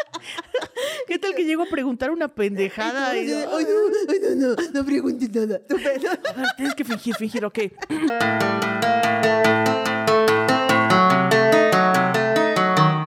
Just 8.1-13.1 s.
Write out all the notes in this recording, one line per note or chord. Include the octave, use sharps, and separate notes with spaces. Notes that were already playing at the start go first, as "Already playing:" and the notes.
Already playing: A#3
A2
G3
A2
A#3
A2
A3
A2
C4
A2
A3
A2
C4
A2
F#3
C3
A3
D#4
F#3
C3
A3
D#4
F#3
D#3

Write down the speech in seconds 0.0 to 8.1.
¿Qué tal que llego a preguntar una pendejada? Ay, y- no, ay, no, ay, no, no, no preguntes nada. A tienes que fingir, fingir, ok.